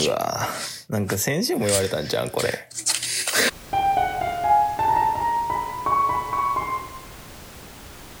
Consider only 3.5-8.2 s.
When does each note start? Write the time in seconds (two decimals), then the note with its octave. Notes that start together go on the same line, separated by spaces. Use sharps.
3.73 G5
3.97 F#5
4.21 F5
4.44 G#5
4.79 A5
4.88 A#5
4.96 A5
5.15 A#5
5.50 B5
5.86 C#6
6.09 B5
6.33 C#6
6.56 C6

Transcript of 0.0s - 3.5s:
うわーなんか先週も言われたんじゃん、これ。